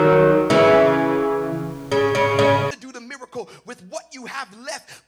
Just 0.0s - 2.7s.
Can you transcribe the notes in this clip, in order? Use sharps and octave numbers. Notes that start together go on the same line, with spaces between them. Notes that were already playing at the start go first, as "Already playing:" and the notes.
Already playing: D#3 F#3
C#3 E3
C#3
C#3
C#3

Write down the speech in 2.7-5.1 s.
to do the miracle with what you have left,